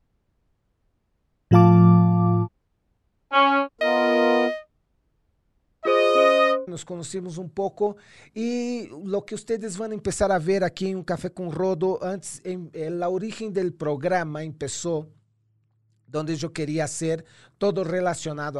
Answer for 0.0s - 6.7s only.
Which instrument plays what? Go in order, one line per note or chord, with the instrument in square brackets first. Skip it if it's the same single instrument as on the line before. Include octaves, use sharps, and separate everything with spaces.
[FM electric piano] A2 F3 F4 F5 A5 D6
[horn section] C#4
[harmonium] B3 F4 A#4 [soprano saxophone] D#5
[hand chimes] F4 G#4 C5 [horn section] D#5
[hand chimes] C#4 C5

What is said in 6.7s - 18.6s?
nos conocimos un poco y lo que ustedes van a empezar a ver aquí en Un Café con Rodo, antes, en, en la origen del programa empezó donde yo quería hacer todo relacionado